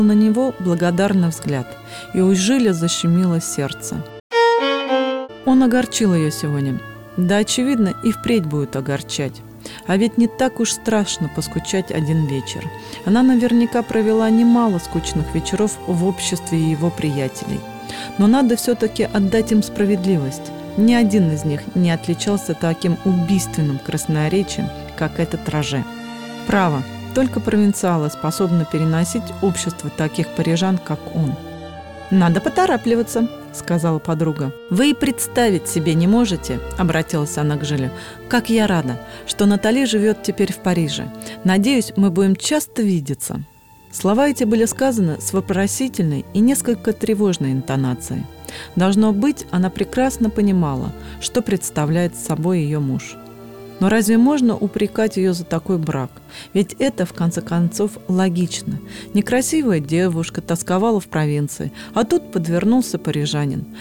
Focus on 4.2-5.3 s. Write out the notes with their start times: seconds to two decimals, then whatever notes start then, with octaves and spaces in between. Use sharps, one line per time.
4.32 A#4
4.60 C#4
4.88 C4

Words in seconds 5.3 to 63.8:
Он огорчил ее сегодня. Да, очевидно, и впредь будет огорчать. А ведь не так уж страшно поскучать один вечер. Она наверняка провела немало скучных вечеров в обществе его приятелей. Но надо все-таки отдать им справедливость. Ни один из них не отличался таким убийственным красноречием, как этот Роже. Право, только провинциалы способны переносить общество таких парижан, как он. «Надо поторапливаться»,— сказала подруга. «Вы и представить себе не можете»,— обратилась она к Жилю, «как я рада, что Натали живет теперь в Париже. Надеюсь, мы будем часто видеться». Слова эти были сказаны с вопросительной и несколько тревожной интонацией. Должно быть, она прекрасно понимала, что представляет собой ее муж. Но разве можно упрекать ее за такой брак? Ведь это, в конце концов, логично. Некрасивая девушка тосковала в провинции, а тут подвернулся парижанин.